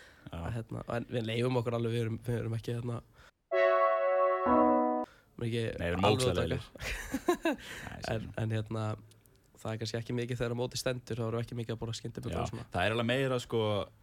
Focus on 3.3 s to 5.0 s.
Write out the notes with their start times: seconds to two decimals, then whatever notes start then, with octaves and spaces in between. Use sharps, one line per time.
3.51 F#4 C#5 E5
4.46 B3 D#4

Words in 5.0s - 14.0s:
við erum ekki Nei, við erum alveg að taka. en, en hérna það er kannski ekki mikið þegar móti stendur þá erum við ekki mikið að borða svona. Það er alveg meira sko